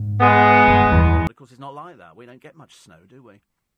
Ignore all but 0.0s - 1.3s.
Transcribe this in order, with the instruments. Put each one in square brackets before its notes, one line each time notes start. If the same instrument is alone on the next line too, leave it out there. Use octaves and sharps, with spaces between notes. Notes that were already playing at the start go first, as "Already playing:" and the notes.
Already playing: [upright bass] G#2
[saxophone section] G#3 B3
[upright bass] G2
E2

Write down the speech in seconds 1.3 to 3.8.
But of course, it's not like that. We don't get much snow, do we?